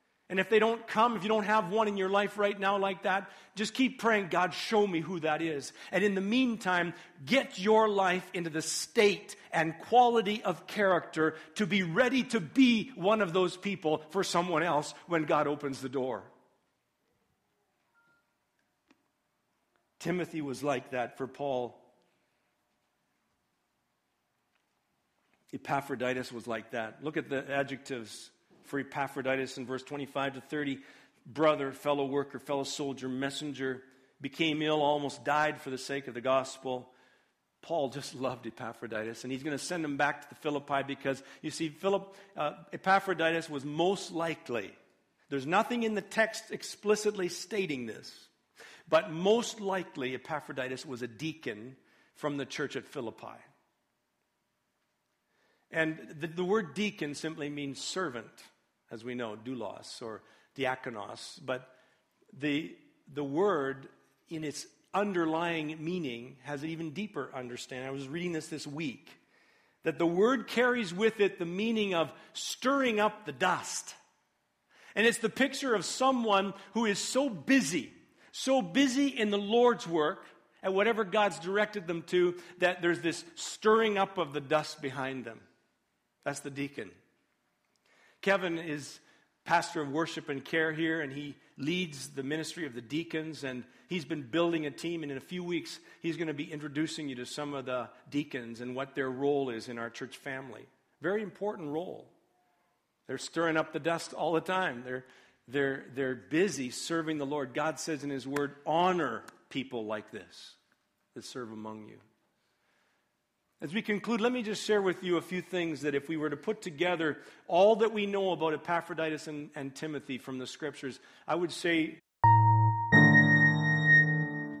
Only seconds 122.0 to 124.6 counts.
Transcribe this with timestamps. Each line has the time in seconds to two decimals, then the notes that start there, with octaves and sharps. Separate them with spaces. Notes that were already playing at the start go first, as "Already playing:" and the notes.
122.24 A2 A#5
122.92 A2 D3 D#3 A#6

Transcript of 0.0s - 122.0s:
And if they don't come, if you don't have one in your life right now like that, just keep praying, God, show me who that is. And in the meantime, get your life into the state and quality of character to be ready to be one of those people for someone else when God opens the door. Timothy was like that for Paul. Epaphroditus was like that. Look at the adjectives for Epaphroditus in verse 25 to 30. Brother, fellow worker, fellow soldier, messenger, became ill, almost died for the sake of the gospel. Paul just loved Epaphroditus, and he's going to send him back to the Philippi because, you see, Philip, uh, Epaphroditus was most likely, there's nothing in the text explicitly stating this, but most likely Epaphroditus was a deacon from the church at Philippi. And the, the word deacon simply means servant as we know, doulos or diakonos. But the, the word, in its underlying meaning, has an even deeper understanding. I was reading this this week. That the word carries with it the meaning of stirring up the dust. And it's the picture of someone who is so busy, so busy in the Lord's work, at whatever God's directed them to, that there's this stirring up of the dust behind them. That's the deacon. Kevin is pastor of worship and care here, and he leads the ministry of the deacons. And he's been building a team, and in a few weeks, he's going to be introducing you to some of the deacons and what their role is in our church family. Very important role. They're stirring up the dust all the time. They're, they're, they're busy serving the Lord. God says in His Word, honor people like this that serve among you. As we conclude, let me just share with you a few things that if we were to put together all that we know about Epaphroditus and, and Timothy from the scriptures, I would say